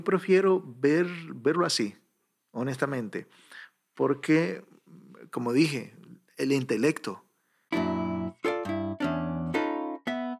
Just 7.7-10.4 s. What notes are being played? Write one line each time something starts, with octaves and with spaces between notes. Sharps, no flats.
F#2 A#2 F#3 D4 E4
F4 A4 C#5 D5 F5
G2 E4
E2 C#4 D4
C#4 D#4 F4 A4 B4
B3 E5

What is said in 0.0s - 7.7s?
prefiero ver, verlo así, honestamente, porque, como dije, el intelecto